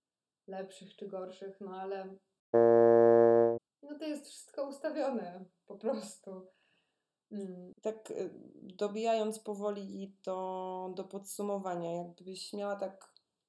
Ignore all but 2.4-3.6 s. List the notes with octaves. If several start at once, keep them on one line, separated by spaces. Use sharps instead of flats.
A#2